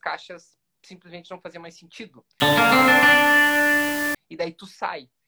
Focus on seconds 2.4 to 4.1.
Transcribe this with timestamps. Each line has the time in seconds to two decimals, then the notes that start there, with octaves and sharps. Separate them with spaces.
2.42 D3
2.57 A#3
2.72 C4
2.88 D4
3.03 D4